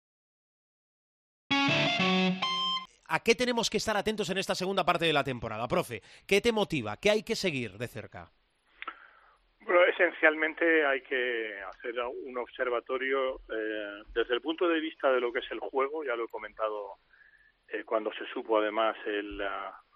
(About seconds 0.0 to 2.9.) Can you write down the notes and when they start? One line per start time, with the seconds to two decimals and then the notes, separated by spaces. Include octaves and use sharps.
1.51 C#4
1.68 D3 E4
1.87 C#2 F5
2.00 F#3
2.43 C6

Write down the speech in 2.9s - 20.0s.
¿A qué tenemos que estar atentos en esta segunda parte de la temporada? Profe, ¿qué te motiva? ¿Qué hay que seguir de cerca? Bueno, esencialmente hay que hacer un observatorio eh, desde el punto de vista de lo que es el juego, ya lo he comentado eh, cuando se supo además el,